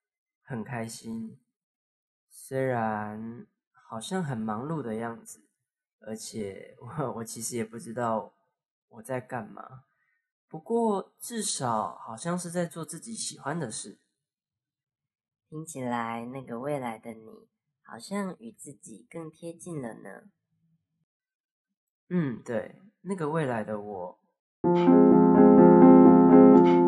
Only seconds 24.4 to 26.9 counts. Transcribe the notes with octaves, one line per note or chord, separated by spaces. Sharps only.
F3
G#3 C4
F3
G#3 C4
F3
G#3 C4
F3
G#3 C4
F3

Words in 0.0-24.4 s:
很开心，虽然好像很忙碌的样子。而且我 我其实也不知道我在干嘛，不过至少好像是在做自己喜欢的事。听起来那个未来的你好像与自己更贴近了呢。嗯，对，那个未来的我